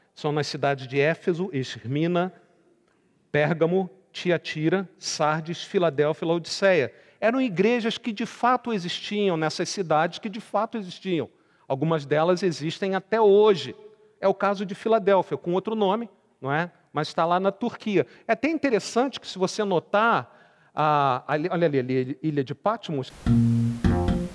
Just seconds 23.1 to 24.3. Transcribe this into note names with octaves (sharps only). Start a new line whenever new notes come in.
A#2
F2
F3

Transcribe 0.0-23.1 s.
são nas cidades de Éfeso, Esmirna, Pérgamo, Tiatira, Sardes, Filadélfia e Laodiceia. Eram igrejas que de fato existiam nessas cidades, que de fato existiam. Algumas delas existem até hoje. É o caso de Filadélfia, com outro nome, não é? Mas está lá na Turquia. É até interessante que, se você notar, a, a, olha ali, a ilha de Patmos,